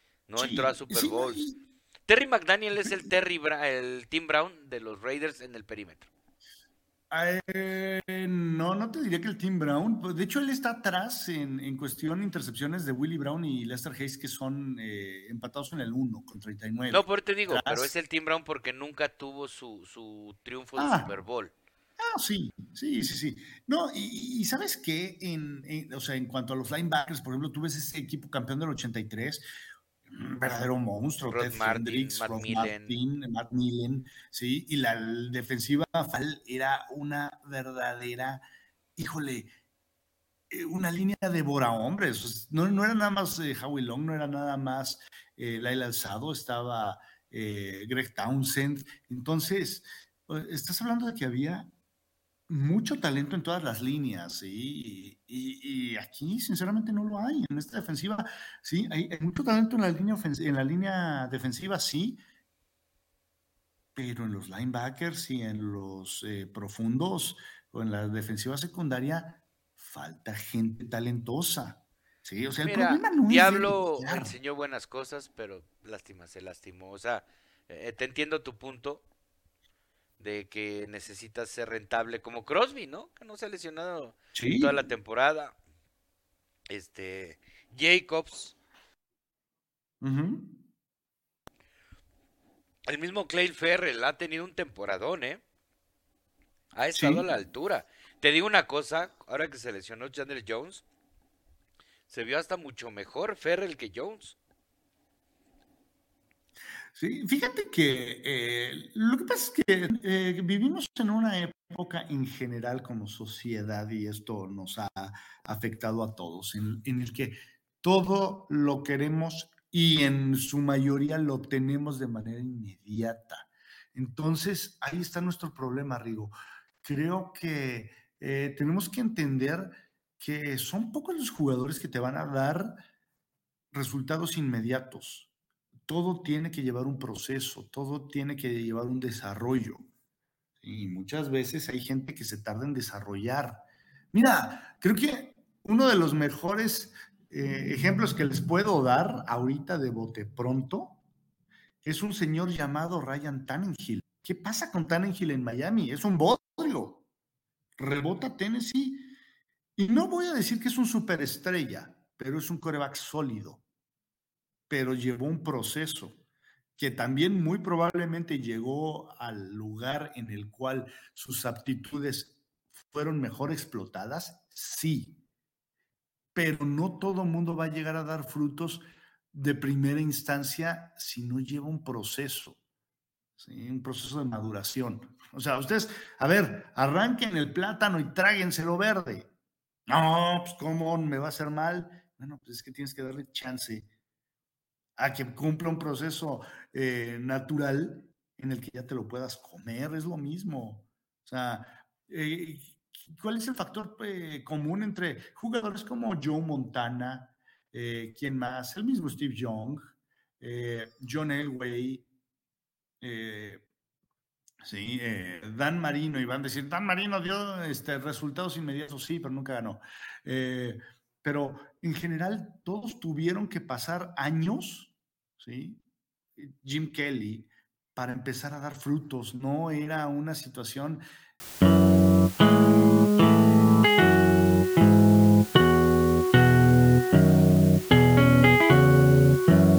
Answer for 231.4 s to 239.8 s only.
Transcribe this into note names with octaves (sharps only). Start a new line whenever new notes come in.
F#2 E3
A2 E3 G#3
A2 E3
G#4
F#2 E3 F#4
G#2 E3
E2 D#3 F#4
E2 B2 F#4
F#2 D#3
E2 B2 G#4
C#4
G#4
E4
E2 C#3 F#4
F#2 E3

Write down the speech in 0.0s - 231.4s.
No sí, entró a Super Bowls. Sí. Terry McDaniel es el Terry Bra el Tim Brown de los Raiders en el perímetro. Eh, no, no te diría que el Tim Brown. pues, De hecho, él está atrás en, en cuestión de intercepciones de Willie Brown y Lester Hayes, que son eh, empatados en el 1 con 39. No, por te digo, atrás. pero es el Tim Brown porque nunca tuvo su, su triunfo de ah. Super Bowl. Ah, sí, sí, sí, sí. No, y, y sabes qué, en, en, o sea, en cuanto a los linebackers, por ejemplo, tú ves ese equipo campeón del 83, un verdadero monstruo, Rod Ted Martin, Hendricks, Matt Rod. Martin, Matt Millen, sí, y la defensiva era una verdadera, híjole, eh, una línea de bora hombres. No, no era nada más eh, Howie Long, no era nada más eh, Laila Alzado, estaba eh, Greg Townsend. Entonces, estás hablando de que había mucho talento en todas las líneas, ¿sí? y, y, aquí sinceramente no lo hay en esta defensiva, sí, hay, hay mucho talento en la línea en la línea defensiva, sí, pero en los linebackers y en los eh, profundos o en la defensiva secundaria falta gente talentosa. Sí, o sea, el problema no Diablo es enseñó buenas cosas, pero lástima, se lastimó. O sea, eh, te entiendo tu punto de que necesitas ser rentable como Crosby, ¿no? Que no se ha lesionado sí. toda la temporada. Este, Jacobs. Uh -huh. El mismo Clay Ferrell ha tenido un temporadón, ¿eh? Ha estado sí. a la altura. Te digo una cosa, ahora que se lesionó Chandler Jones, se vio hasta mucho mejor Ferrell que Jones. Sí, fíjate que eh, lo que pasa es que eh, vivimos en una época en general como sociedad y esto nos ha afectado a todos, en, en el que todo lo queremos y en su mayoría lo tenemos de manera inmediata. Entonces, ahí está nuestro problema, Rigo. Creo que eh, tenemos que entender que son pocos los jugadores que te van a dar resultados inmediatos. Todo tiene que llevar un proceso, todo tiene que llevar un desarrollo. Y muchas veces hay gente que se tarda en desarrollar. Mira, creo que uno de los mejores eh, ejemplos que les puedo dar ahorita de bote pronto es un señor llamado Ryan Tannenhill. ¿Qué pasa con Tannenhill en Miami? Es un bodrio. Rebota Tennessee. Y no voy a decir que es un superestrella, pero es un coreback sólido. Pero llevó un proceso que también muy probablemente llegó al lugar en el cual sus aptitudes fueron mejor explotadas, sí. Pero no todo mundo va a llegar a dar frutos de primera instancia si no lleva un proceso, un proceso de maduración. O sea, ustedes, a ver, arranquen el plátano y tráguenselo verde. No, pues cómo me va a hacer mal. Bueno, pues es que tienes que darle chance a que cumpla un proceso eh, natural en el que ya te lo puedas comer, es lo mismo. O sea, eh, ¿cuál es el factor eh, común entre jugadores como Joe Montana, ¿Quién más? El mismo Steve Young, John Elway, sí, Dan Marino, y van a decir, Dan Marino dio este, resultados inmediatos, sí, pero nunca ganó. Pero en general todos tuvieron que pasar años, ¿sí? Jim Kelly, para empezar a dar frutos, no era una situación,